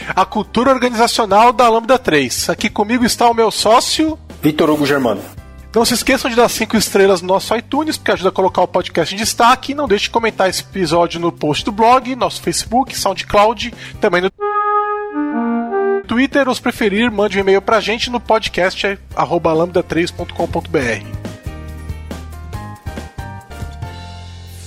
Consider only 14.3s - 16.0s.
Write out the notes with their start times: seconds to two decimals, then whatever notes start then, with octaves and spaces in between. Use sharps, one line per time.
14.41 G#4
15.12 D4
15.33 A#3
15.69 G4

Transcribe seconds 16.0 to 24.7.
Twitter, ou se preferir, mande um e-mail pra gente no podcast lambda3.com.br.